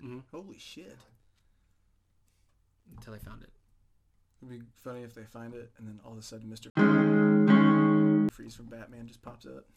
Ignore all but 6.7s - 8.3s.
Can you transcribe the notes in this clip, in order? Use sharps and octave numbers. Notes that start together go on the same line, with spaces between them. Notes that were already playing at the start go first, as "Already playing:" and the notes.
D#3 G#3 C#4
D#3 G#3 C#4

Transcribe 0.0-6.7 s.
Mhm. Holy shit. until they found it. It'd be funny if they find it and then all of a sudden Mr.